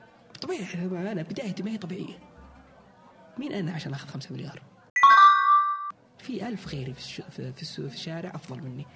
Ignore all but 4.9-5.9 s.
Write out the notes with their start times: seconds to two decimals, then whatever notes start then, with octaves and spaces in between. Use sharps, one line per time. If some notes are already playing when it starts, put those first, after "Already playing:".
4.96 B6
5.03 C#6
5.10 G6
5.17 D6